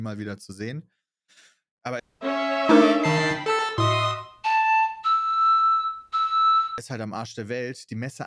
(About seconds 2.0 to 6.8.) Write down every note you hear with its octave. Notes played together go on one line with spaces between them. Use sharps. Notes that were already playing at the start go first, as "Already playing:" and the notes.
C#4 C#5 E5
A3 D4 D#4 A#4 D6
D#3 G5 A5 B5 C7
A4 A5 E6
A2 F#4 D#5 E5 C6 D#6
A5
E6
E6